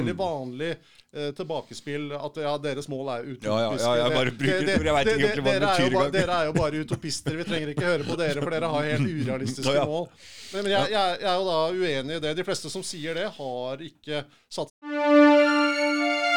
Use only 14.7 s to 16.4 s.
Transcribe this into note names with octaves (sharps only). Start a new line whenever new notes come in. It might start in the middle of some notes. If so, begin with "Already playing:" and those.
D4
F6
C#7
F5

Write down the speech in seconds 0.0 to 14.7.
veldig vanlig eh, tilbakespill at ja, deres mål er utopiske. Ja, jeg bare bruker det, jeg vet ikke hva det betyr engang. Dere er jo bare utopister. Vi trenger ikke høre på dere, for dere har helt urealistiske mål. Men, men jeg, jeg, jeg, er jo da uenig i det. De fleste som sier det, har ikke satt